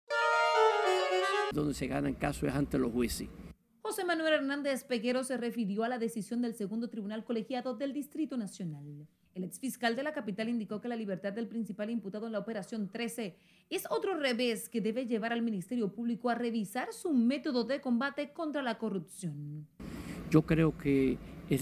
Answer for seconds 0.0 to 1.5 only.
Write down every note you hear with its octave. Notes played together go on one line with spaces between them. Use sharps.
A#4 D5
D#5
F5
F5
A4 F#5
G#4 F5
F#4 D5
C#5
F#4
G4
G#4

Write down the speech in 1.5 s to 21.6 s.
donde se gana el caso es ante los jueces. José Manuel Hernández Peguero se refirió a la decisión del segundo tribunal colegiado del Distrito Nacional. El exfiscal de la capital indicó que la libertad del principal imputado en la operación 13 es otro revés que debe llevar al Ministerio Público a revisar su método de combate contra la corrupción. Yo creo que es